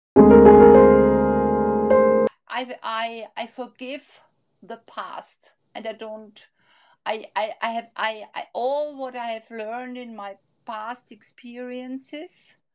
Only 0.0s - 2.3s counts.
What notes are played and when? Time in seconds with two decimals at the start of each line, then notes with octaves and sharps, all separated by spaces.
0.16 D2 D3 G#3 C4 G#4
0.30 A#4
0.45 G#4
0.60 A#4
0.74 C5
1.90 C5